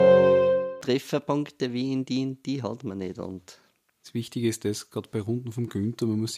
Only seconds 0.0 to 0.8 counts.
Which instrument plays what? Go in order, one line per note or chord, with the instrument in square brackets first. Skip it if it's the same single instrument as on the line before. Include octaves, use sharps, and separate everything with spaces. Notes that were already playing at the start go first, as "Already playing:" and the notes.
Already playing: [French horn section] F#2 C#3 F#3 [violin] C5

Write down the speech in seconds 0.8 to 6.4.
Trefferpunkte wie in die, die hat man nicht. Und das Wichtige ist das, gerade bei Runden vom Günther, man muss